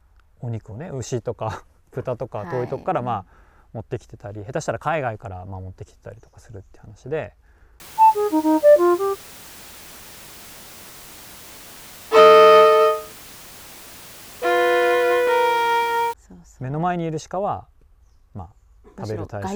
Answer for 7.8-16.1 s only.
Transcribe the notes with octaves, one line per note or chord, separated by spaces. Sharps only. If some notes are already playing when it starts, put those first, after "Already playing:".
A5
G#4
D#4
D#4
D5
F4
G4
A4 D#5
F4 B4
A#4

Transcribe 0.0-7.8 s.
お肉をね牛とか 豚とかはい。遠いとこからまあ、持ってきてたり下手したら海外からまあ持ってきてたりとかするって話で。